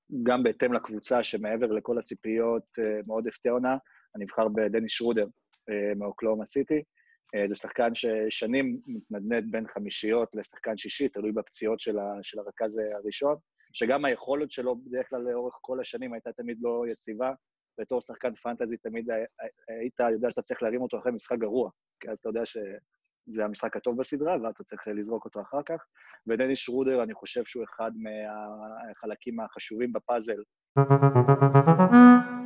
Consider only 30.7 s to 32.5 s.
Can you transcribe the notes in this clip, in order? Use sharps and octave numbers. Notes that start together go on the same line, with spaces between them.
C#3
C#3
C#3
B2
C#3
C#3
C#3
E3
F#3
B3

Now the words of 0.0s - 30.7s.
גם בהתאם לקבוצה שמעבר לכל הציפיות, מאוד הפתיע עונה, אני אבחר בדניס שרודר מאוקלאומה סיטי. זה שחקן ששנים מתנדנד בין חמישיות לשחקן שישי, תלוי בפציעות של, ה, של הרכז הראשון, שגם היכולת שלו בדרך כלל לאורך כל השנים הייתה תמיד לא יציבה. בתור שחקן פנטזי תמיד הי- היית יודע שאתה צריך להרים אותו אחרי משחק גרוע, כי אז אתה יודע שזה המשחק הטוב בסדרה, ואז אתה צריך לזרוק אותו אחר כך. ודניס שרודר, אני חושב שהוא אחד מהחלקים החשובים בפאזל